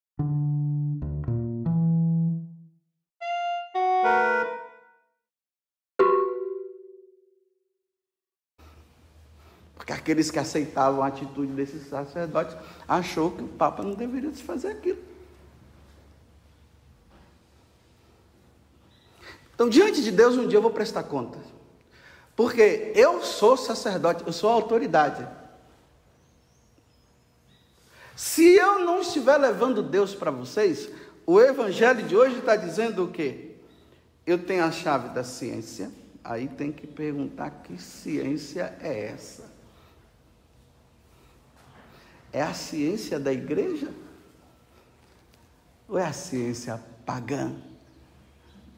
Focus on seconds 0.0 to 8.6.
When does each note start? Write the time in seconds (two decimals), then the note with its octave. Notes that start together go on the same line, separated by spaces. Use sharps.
0.19 D3
1.02 D2
1.28 A#2
1.66 E3
3.22 F5
3.75 F#4
4.04 A3 A#4 B4
5.99 F#4 G4 B4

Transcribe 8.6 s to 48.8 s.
Porque aqueles que aceitavam a atitude desses sacerdotes achou que o Papa não deveria se fazer aquilo. Então, diante de Deus, um dia eu vou prestar conta. Porque eu sou sacerdote, eu sou autoridade. Se eu não estiver levando Deus para vocês, o evangelho de hoje está dizendo o quê? Eu tenho a chave da ciência, aí tem que perguntar que ciência é essa? É a ciência da igreja? Ou é a ciência pagã?